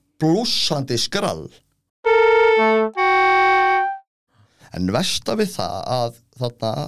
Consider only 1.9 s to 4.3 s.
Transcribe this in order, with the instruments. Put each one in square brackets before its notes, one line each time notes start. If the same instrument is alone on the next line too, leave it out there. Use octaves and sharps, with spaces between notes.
[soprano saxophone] A4 [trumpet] A#4
[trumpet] A3
[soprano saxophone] F#4 [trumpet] G5